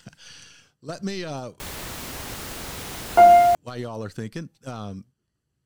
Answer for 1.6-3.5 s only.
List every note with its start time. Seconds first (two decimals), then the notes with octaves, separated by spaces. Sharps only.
3.17 F5